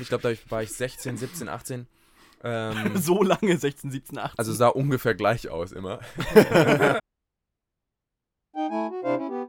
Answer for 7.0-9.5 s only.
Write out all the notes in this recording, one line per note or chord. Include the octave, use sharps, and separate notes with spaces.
D#4 G5
A3 E4 G#5
F#4
C3 D4 E4 C5 F5
C#4 E4
B3 G4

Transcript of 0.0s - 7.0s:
Ich glaube, da war ich 16, 17, 18. Ähm, So lange, 16, 17, 18. also sah ungefähr gleich aus immer.